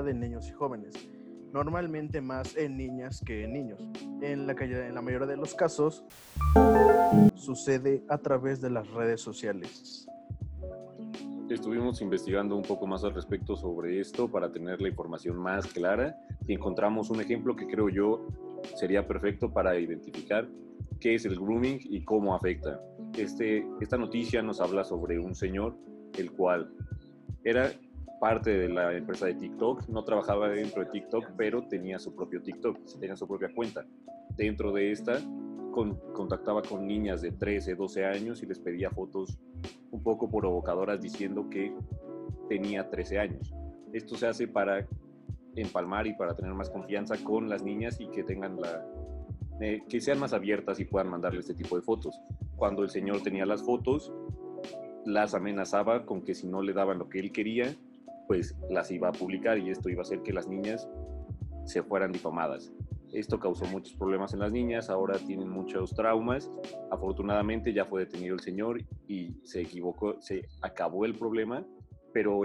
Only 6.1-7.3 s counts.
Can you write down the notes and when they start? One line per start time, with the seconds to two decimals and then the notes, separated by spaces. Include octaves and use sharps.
6.36 D2 D6
6.56 A3 C4 A4 F5 G5
6.75 G#4 A4 B4 G5 A5
6.89 F5
7.12 A#2 D#3 F3 G#3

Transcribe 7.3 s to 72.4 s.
sucede a través de las redes sociales. Estuvimos investigando un poco más al respecto sobre esto para tener la información más clara y encontramos un ejemplo que creo yo sería perfecto para identificar qué es el grooming y cómo afecta. Este, esta noticia nos habla sobre un señor el cual era parte de la empresa de TikTok, no trabajaba dentro de TikTok, pero tenía su propio TikTok, tenía su propia cuenta. Dentro de esta contactaba con niñas de 13, 12 años y les pedía fotos un poco provocadoras diciendo que tenía 13 años. Esto se hace para empalmar y para tener más confianza con las niñas y que tengan la eh, que sean más abiertas y puedan mandarle este tipo de fotos. Cuando el señor tenía las fotos, las amenazaba con que si no le daban lo que él quería, pues las iba a publicar y esto iba a hacer que las niñas se fueran difamadas. Esto causó muchos problemas en las niñas, ahora tienen muchos traumas. Afortunadamente ya fue detenido el señor y se equivocó, se acabó el problema, pero